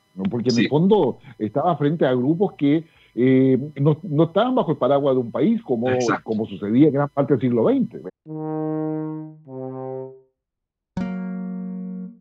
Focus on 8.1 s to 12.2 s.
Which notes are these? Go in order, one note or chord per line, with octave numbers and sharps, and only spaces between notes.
D#3
C3
F#3 A#3